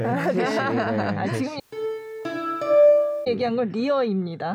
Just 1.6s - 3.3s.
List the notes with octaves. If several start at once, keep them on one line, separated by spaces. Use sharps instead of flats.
A4
E4
D5